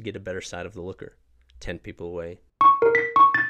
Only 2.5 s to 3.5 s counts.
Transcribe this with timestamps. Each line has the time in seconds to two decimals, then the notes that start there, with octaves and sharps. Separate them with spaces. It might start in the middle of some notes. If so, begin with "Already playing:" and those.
2.61 C#6
2.82 A#4
2.95 B6
3.16 C#6
3.34 A6